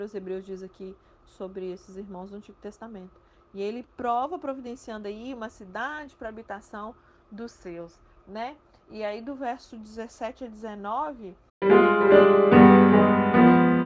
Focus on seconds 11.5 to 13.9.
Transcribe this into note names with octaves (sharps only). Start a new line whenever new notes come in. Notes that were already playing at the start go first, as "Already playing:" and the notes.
G3
G#3 F4
G3
G#3 D4
G2 B3
G#3
F3 B3